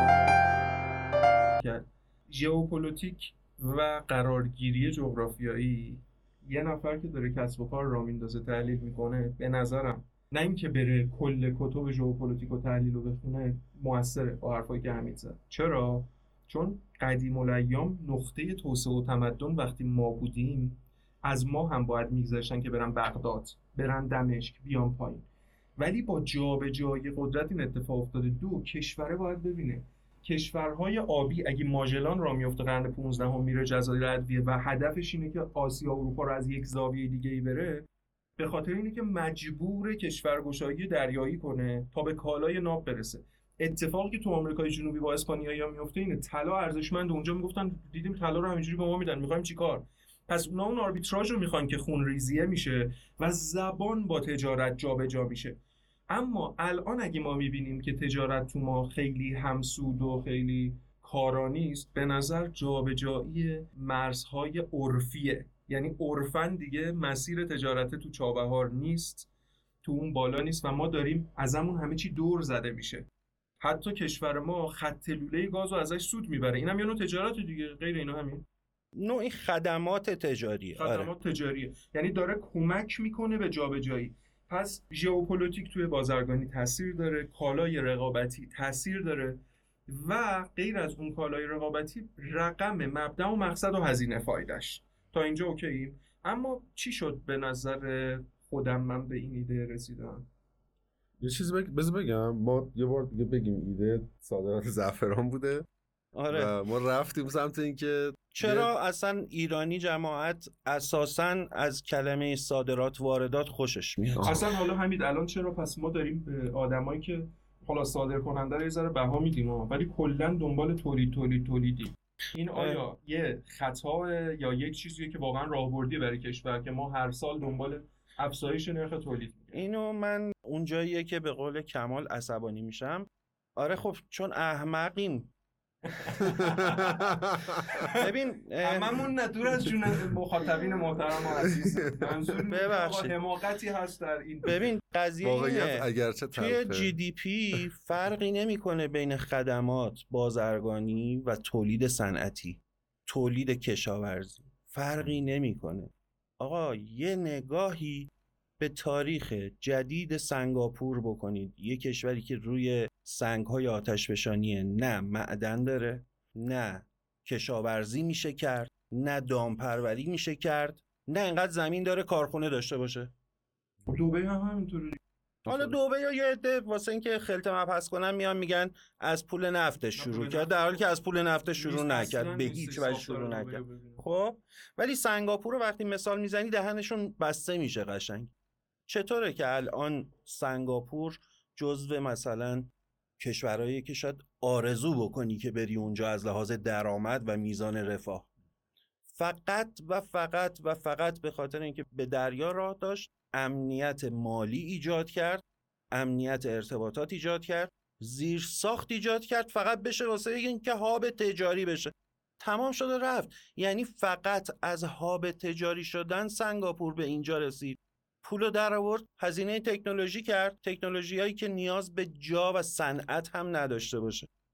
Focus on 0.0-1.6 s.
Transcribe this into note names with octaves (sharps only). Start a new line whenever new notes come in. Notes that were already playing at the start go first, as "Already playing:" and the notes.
Already playing: F1 F2 C3 G5
F5
G5
D5
F5